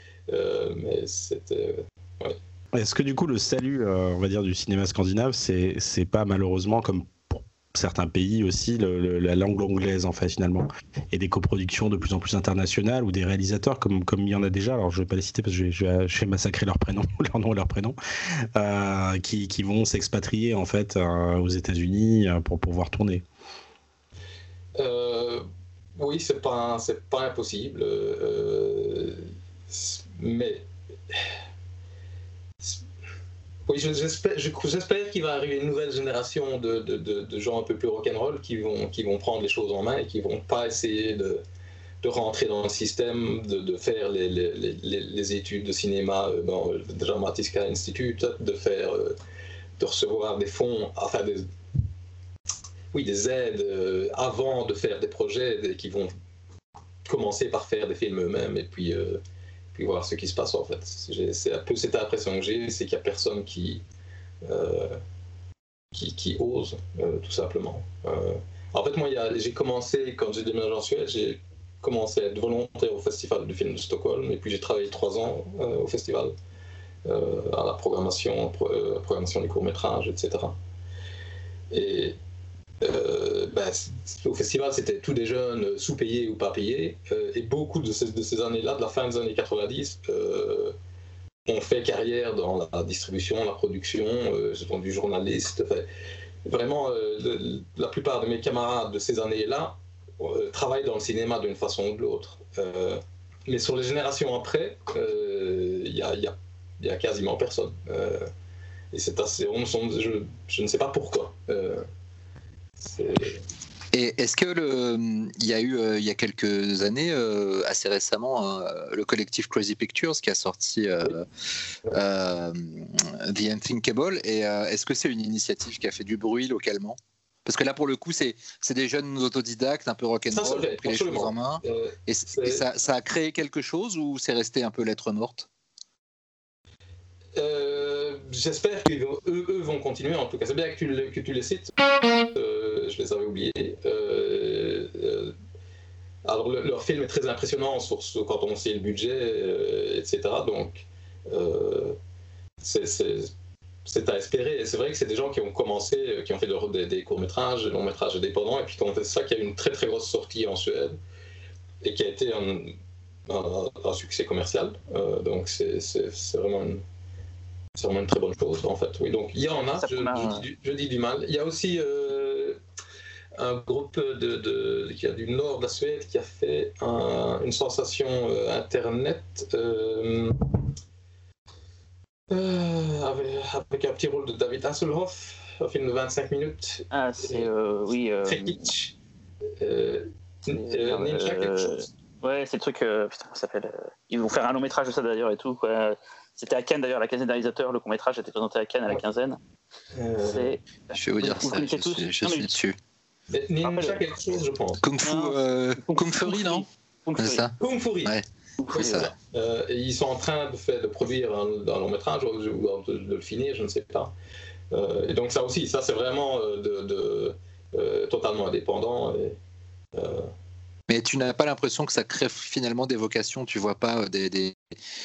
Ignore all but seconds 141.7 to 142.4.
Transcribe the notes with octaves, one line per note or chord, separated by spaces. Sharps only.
C#4
A#3